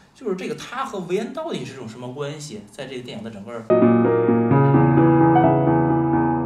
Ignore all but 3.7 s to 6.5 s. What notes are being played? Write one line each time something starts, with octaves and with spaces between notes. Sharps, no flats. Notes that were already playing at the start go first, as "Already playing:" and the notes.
Already playing: A#2 F#3 D#5
A#2
A#3
A#2
C#3
E2
E3
E2
F#5
C#3 E5
E2
E3
E2